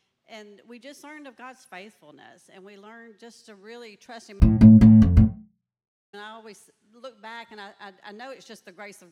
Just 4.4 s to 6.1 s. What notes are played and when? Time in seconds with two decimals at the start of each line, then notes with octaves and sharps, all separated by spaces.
4.42 A2
4.61 A2
4.81 A2
5.02 F2
5.17 A2